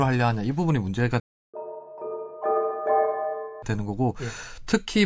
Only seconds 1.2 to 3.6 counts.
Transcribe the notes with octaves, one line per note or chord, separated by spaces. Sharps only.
A4 D#5 A#5
A4 D#5 A#5
A4 D#5 G5 C6
A4 D#5 G5 C6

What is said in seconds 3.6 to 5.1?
되는 거고, 예. 특히